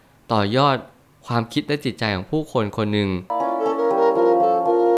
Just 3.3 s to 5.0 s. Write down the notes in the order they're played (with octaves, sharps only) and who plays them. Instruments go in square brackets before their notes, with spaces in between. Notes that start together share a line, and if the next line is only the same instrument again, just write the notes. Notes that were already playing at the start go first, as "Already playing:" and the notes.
Already playing: [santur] A#3 E4 D5
[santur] C#4 [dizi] F4
[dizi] A4
[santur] C#4
[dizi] A#4
[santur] G3
[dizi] A#4
[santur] F3 [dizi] A#4
[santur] F3 [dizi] A4
[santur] F3 [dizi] A#4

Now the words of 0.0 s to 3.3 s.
ต่อยอดความคิดและจิตใจของผู้คนคนหนึ่ง